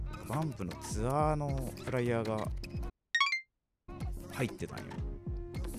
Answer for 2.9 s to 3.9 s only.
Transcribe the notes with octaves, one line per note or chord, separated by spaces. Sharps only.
A#6
C#6
D7
C7